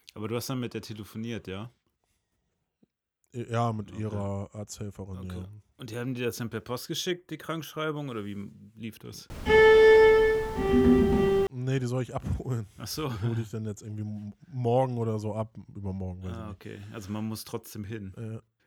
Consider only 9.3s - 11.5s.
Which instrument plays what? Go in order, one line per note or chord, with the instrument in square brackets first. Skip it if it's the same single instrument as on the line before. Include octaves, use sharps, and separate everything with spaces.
[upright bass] C#4 [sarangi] A4
[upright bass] C#4 [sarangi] G4
[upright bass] B3
B3
A3
[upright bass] G3 [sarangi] G4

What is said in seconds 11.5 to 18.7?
Nee, die soll ich abholen. Ach so. Die hole ich dann jetzt irgendwie morgen oder so ab, übermorgen, Ah, okay. Also man muss trotzdem hin. Äh,